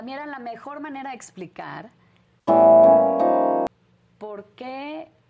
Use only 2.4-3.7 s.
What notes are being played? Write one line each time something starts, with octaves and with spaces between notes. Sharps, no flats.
A2 E3 G3 B3
G3 A#3 C#4
F3 A#3 D#4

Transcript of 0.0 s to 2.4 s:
mí era la mejor manera de explicar